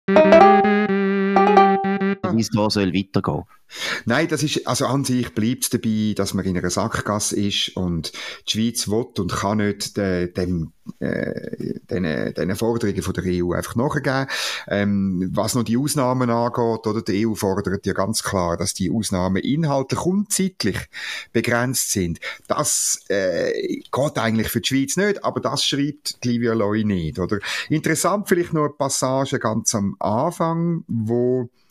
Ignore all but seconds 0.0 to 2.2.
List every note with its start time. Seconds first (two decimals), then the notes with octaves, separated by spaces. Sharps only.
0.08 G3
0.16 D#4
0.24 G3
0.32 E4
0.41 G#3 G4
0.64 G#3
0.89 G3
1.36 G4
1.47 G#4
1.57 G4
1.84 G3
2.01 G3